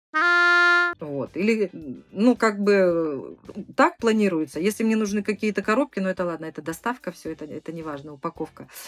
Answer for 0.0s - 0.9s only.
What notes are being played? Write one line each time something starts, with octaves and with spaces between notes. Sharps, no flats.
D#4
F4